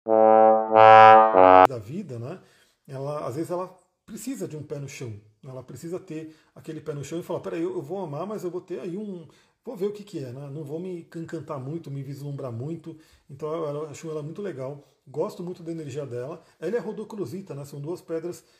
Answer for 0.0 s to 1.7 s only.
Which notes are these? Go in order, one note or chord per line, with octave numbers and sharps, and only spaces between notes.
A2
A2
F#2